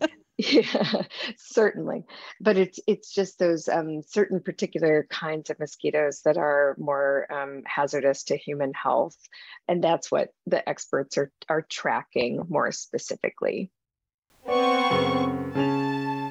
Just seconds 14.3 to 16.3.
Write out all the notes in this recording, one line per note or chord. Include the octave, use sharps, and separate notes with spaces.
B3 C4 D5 C#6
F#2 C#3
C#3 C#4 A5 F7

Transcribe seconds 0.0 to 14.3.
yeah, certainly. But it's it's just those um, certain particular kinds of mosquitoes that are more um, hazardous to human health, and that's what the experts are are tracking more specifically.